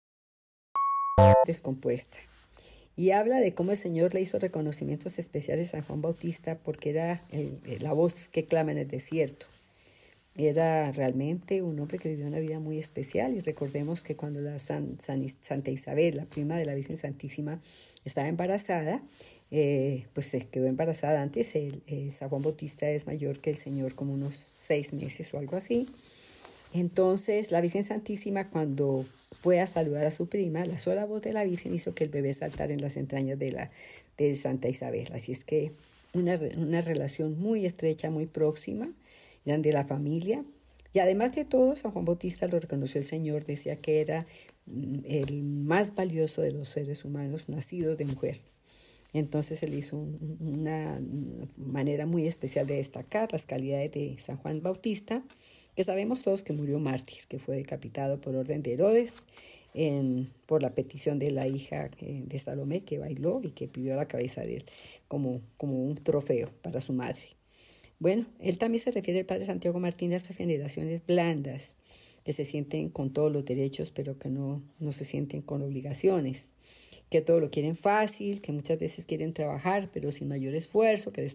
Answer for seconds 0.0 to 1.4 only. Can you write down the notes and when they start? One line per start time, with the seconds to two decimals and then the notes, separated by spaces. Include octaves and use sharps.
0.76 C#6
1.18 G2 C5 E5 A5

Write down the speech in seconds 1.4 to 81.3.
descompuesta. Y habla de cómo el Señor le hizo reconocimientos especiales a San Juan Bautista porque era la voz que clama en el desierto. Era realmente un hombre que vivió una vida muy especial y recordemos que cuando la Santa Isabel, la prima de la Virgen Santísima, estaba embarazada, eh, pues se quedó embarazada antes. El, San Juan Bautista es mayor que el Señor como unos seis meses o algo así. Entonces la Virgen Santísima cuando fue a saludar a su prima, la sola voz de la Virgen hizo que el bebé saltara en las entrañas de, la, de Santa Isabel. Así es que una, una relación muy estrecha, muy próxima, eran de la familia. Y además de todo, San Juan Bautista lo reconoció el Señor, decía que era mm, el más valioso de los seres humanos nacido de mujer. Entonces él hizo una manera muy especial de destacar las calidades de San Juan Bautista, que sabemos todos que murió mártir, que fue decapitado por orden de Herodes por la petición de la hija eh, de Salomé que bailó y que pidió la cabeza de él como, como un trofeo para su madre. Bueno, él también se refiere, el padre Santiago Martín, a estas generaciones blandas que se sienten con todos los derechos, pero que no, no se sienten con obligaciones que todo lo quieren fácil, que muchas veces quieren trabajar pero sin mayor esfuerzo, que les